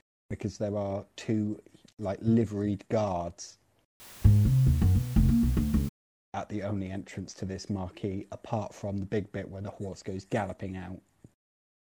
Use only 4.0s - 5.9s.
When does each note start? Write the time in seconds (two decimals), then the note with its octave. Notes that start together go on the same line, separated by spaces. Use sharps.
4.24 G#2
4.45 C3
4.66 D#2
4.82 F#2
4.95 B2
5.16 F1
5.29 A#3
5.43 B1
5.57 D2
5.74 C#2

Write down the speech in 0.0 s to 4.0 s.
because there are two like liveried guards